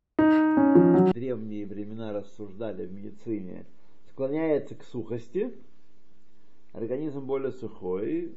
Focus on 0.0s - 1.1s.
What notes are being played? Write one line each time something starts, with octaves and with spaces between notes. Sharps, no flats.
D#4
C#4
F3
F#3